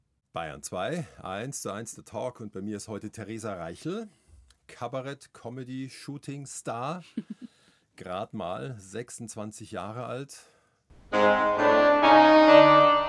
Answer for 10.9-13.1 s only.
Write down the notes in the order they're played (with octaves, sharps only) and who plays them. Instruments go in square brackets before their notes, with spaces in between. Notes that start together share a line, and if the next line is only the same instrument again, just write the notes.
[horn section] G#2 G#3 [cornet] C4
[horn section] A2 A3 [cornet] D4
[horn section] C#3 C#4 [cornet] D#4
[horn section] D3 D4